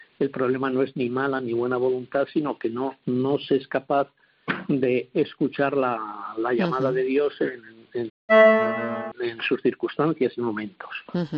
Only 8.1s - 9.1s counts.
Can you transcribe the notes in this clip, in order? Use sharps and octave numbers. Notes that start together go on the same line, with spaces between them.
A3 E5
A3
A#2
A#2
A3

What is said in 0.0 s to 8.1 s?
el problema no es ni mala ni buena voluntad, sino que no, no se es capaz de escuchar la, llamada de Dios en,